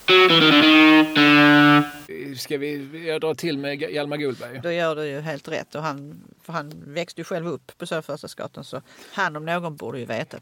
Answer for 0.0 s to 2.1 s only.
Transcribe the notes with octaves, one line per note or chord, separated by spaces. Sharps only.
F#3
E3
D#3
D3
D#3
D3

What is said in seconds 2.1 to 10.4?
Ska vi, jag drar till med Hjalmar Gullberg. Då gör du ju helt rätt. Och han, för han växte ju själv upp på Södra Förstadsgatan så han om någon borde ju veta.